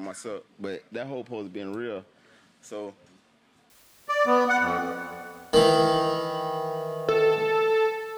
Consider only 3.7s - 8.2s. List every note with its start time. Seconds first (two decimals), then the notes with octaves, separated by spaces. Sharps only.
4.09 D5
4.27 B3
4.49 F#5
4.60 F2
5.53 D#3 E3
7.09 A4